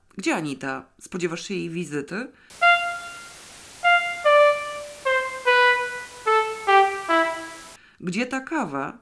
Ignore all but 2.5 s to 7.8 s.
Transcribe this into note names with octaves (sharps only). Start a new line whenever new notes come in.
F5
F5
D5
C5
B4
A4
G4
E4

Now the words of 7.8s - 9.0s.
Gdzie ta kawa?